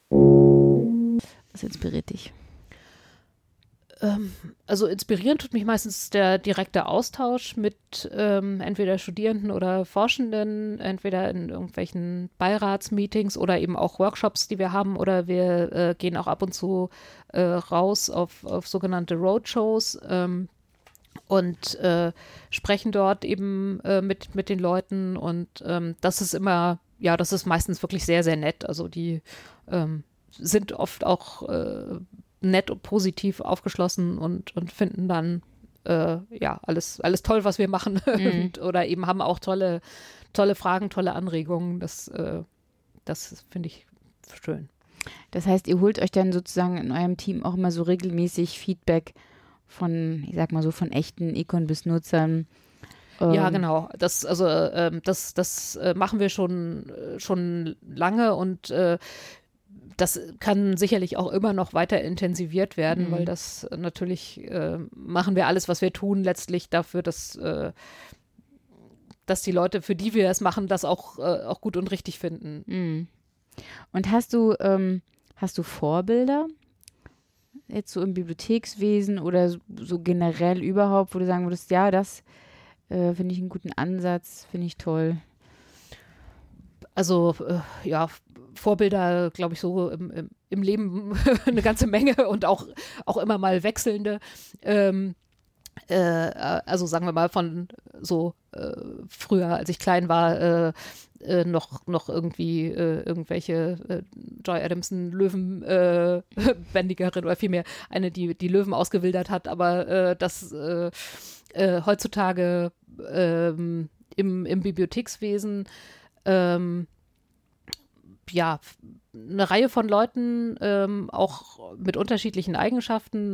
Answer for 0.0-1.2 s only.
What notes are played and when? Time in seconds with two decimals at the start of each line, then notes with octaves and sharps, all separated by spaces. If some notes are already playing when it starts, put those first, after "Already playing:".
0.12 C#2
0.76 A#3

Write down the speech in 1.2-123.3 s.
was inspiriert dich? Ähm, also inspirieren tut mich meistens der direkte Austausch mit ähm, entweder Studierenden oder Forschenden, entweder in irgendwelchen Beiratsmeetings oder eben auch Workshops, die wir haben, oder wir äh, gehen auch ab und zu äh, raus auf, auf sogenannte Roadshows. Ähm, und äh, sprechen dort eben äh, mit, mit den Leuten und ähm, das ist immer, ja, das ist meistens wirklich sehr, sehr nett. Also die ähm, sind oft auch äh, nett und positiv aufgeschlossen und, und finden dann äh, ja alles, alles toll, was wir machen mhm. und, oder eben haben auch tolle, tolle Fragen, tolle Anregungen. Das, äh, das finde ich schön. Das heißt, ihr holt euch dann sozusagen in eurem Team auch immer so regelmäßig Feedback von, ich sag mal so, von echten Econ-Bis-Nutzern. ja, ähm, genau. Das, also, äh, das, das äh, machen wir schon, äh, schon lange und äh, das kann sicherlich auch immer noch weiter intensiviert werden, mhm. weil das natürlich äh, machen wir alles, was wir tun, letztlich dafür, dass, äh, dass die Leute, für die wir es machen, das auch, äh, auch gut und richtig finden. Mhm. Und hast du, ähm, hast du Vorbilder? Jetzt so im Bibliothekswesen oder so generell überhaupt, wo du sagen würdest, ja, das äh, finde ich einen guten Ansatz, finde ich toll. Also äh, ja, Vorbilder, glaube ich, so im, im, im Leben eine ganze Menge und auch, auch immer mal wechselnde. Ähm, äh, also sagen wir mal von so äh, früher, als ich klein war, äh, äh, noch, noch irgendwie äh, irgendwelche äh, Joy Adamson Löwenbändigerin oder vielmehr eine, die die Löwen ausgewildert hat, aber das heutzutage ähm, im, im Bibliothekswesen ähm, ja, eine Reihe von Leuten, ähm, auch mit unterschiedlichen Eigenschaften.